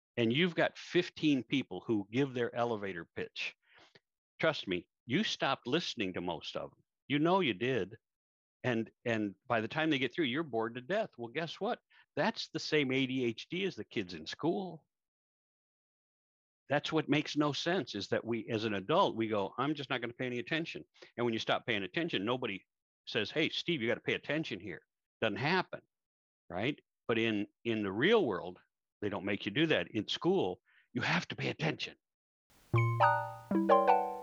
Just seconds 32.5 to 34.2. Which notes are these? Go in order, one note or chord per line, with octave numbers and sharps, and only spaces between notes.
A#2 C6 C#7
D5 G5 A5 A#5 D#6 F#6
G3 E4
A#4 C#5 D5 G5 C6
B4 F#5 G5 A5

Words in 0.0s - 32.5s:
and you've got 15 people who give their elevator pitch, trust me, you stopped listening to most of them. You know you did. And and by the time they get through, you're bored to death. Well, guess what? That's the same ADHD as the kids in school. That's what makes no sense is that we, as an adult, we go, I'm just not going to pay any attention. And when you stop paying attention, nobody says, Hey, Steve, you got to pay attention here. Doesn't happen. Right. But in in the real world, they don't make you do that. In school, you have to pay attention.